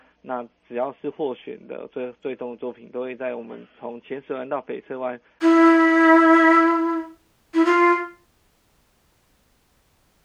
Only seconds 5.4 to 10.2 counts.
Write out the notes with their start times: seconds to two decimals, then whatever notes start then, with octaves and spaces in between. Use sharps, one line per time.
5.42 E4
7.54 E4
7.65 F4